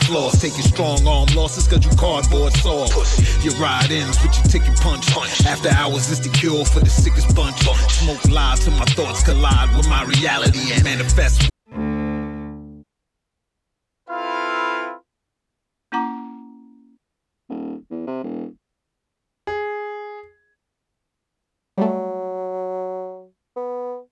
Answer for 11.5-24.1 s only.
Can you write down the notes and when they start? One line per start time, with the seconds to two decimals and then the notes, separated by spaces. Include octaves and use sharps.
11.70 D2 A3
14.09 C4 E4 F4 A4 B4 F5
15.92 A#3 C#4 E4 F#5 A#5 D6
17.49 D#1
17.91 E2
18.07 C3
18.24 E1
19.47 G#4
21.78 F#3 G3 A3
23.56 B3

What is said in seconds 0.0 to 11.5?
floss. Taking strong arm losses cause you cardboard soft. Your ride ends with your ticket punch. After hours is the cure for the sickest bunch. Smoke loud till my thoughts collide with my reality and manifest